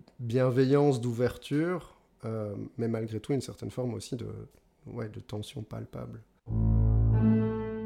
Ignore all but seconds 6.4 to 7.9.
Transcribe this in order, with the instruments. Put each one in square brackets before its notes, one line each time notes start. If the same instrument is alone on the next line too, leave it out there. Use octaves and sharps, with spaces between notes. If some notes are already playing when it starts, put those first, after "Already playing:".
[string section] A1
A3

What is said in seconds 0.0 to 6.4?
bienveillance, d'ouverture, mais malgré tout une certaine forme aussi de, ouais, de tension palpable.